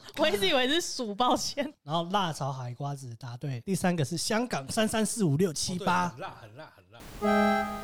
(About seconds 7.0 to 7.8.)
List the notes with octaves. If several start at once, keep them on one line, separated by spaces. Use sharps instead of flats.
G#3 G#4 E5 G5